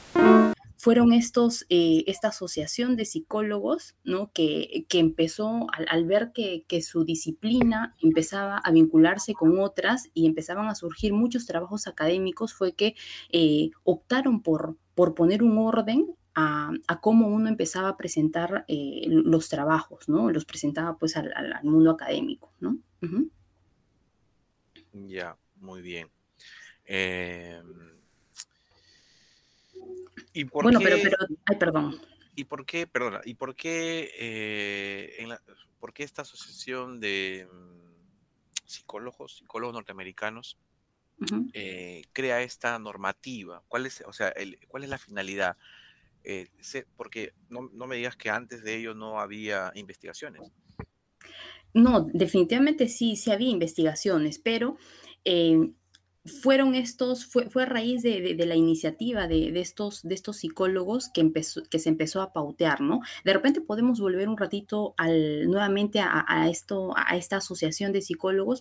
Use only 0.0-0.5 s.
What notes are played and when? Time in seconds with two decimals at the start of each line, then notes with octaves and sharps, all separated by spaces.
0.15 F4
0.19 D#4
0.22 A3
0.25 F#4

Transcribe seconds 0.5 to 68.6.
fueron estos, eh, esta asociación de psicólogos, ¿no? Que, que empezó al, ver que, que, su disciplina empezaba a vincularse con otras y empezaban a surgir muchos trabajos académicos, fue que eh, optaron por, por poner un orden a, cómo uno empezaba a presentar eh, los trabajos, ¿no? Los presentaba pues al, mundo académico, ¿no? Ya, muy bien. Em, ¿y por bueno, pero, pero, ay, perdón. ¿Y por qué, perdona, y por qué, eh, en la, por qué esta asociación de mm, psicólogos, psicólogos norteamericanos, eh, crea esta normativa? ¿Cuál es, o sea, el, cuál es la finalidad? Eh, porque no, no, me digas que antes de ello no había investigaciones. No, definitivamente sí, sí había investigaciones, pero eh, fueron estos, fue, fue a raíz de, de, la iniciativa de, de, estos, de estos psicólogos que, empezó, que se empezó a pautear, ¿no? De repente podemos volver un ratito al, nuevamente a, esto, a esta asociación de psicólogos